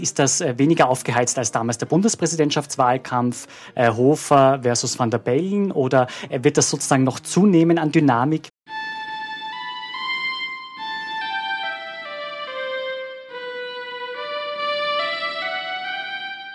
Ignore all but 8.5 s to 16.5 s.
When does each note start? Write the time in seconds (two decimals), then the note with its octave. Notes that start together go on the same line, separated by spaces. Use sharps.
8.69 A5
9.11 A5
9.53 B5
9.94 C6
10.79 A5
11.21 G5
11.64 E5
12.05 D5
12.47 C5
13.31 B4
14.16 D5
14.57 D5
14.99 E5
15.42 F#5
15.84 G5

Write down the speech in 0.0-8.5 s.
Ist das äh, weniger aufgeheizt als damals der Bundespräsidentschaftswahlkampf, äh, Hofer versus Van der Bellen? Oder äh, wird das sozusagen noch zunehmen an Dynamik?